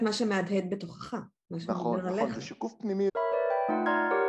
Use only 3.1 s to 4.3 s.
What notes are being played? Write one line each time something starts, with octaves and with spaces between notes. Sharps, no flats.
A#4 C#5 E5 B5
B4 C#5 D5
G5 B5
A3 D#4 F4 F#5
D5 A#5 C6 F6 G#6
G4 A#4 C#5 F#5